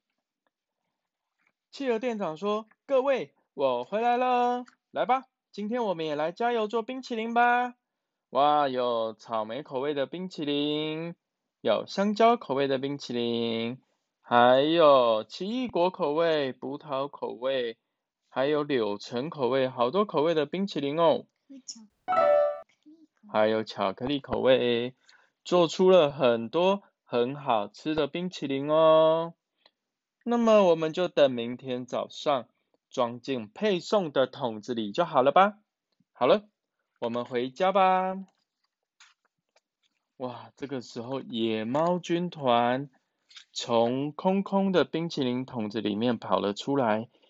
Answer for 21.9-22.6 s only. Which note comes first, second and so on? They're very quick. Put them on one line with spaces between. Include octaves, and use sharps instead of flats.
F#5 E6 E5 D5